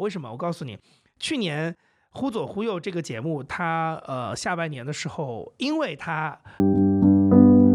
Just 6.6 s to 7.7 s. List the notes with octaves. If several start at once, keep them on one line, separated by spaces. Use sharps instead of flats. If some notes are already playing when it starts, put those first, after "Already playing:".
Already playing: G2 G3 G4
G2
G2
G2 B3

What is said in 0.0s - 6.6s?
为什么？我告诉你，去年《忽左忽右》这个节目，它呃下半年的时候，因为它